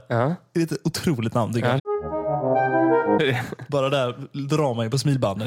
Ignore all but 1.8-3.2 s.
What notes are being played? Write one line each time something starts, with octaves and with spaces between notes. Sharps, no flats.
G#4
D#2
D#4
D3
C3
G5
E4
A#4
G#2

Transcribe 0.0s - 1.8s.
Ja. Det är ett otroligt namn tycker Ja, jag.